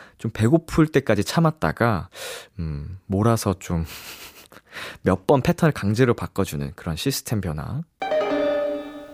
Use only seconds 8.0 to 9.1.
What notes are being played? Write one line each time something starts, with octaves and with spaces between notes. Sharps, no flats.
G5
D#5
G#4
D4